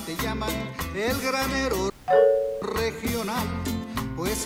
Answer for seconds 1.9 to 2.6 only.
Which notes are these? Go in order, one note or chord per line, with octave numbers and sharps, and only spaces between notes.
A4 A#4 C#5 F#5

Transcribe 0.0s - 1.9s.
te llaman el granero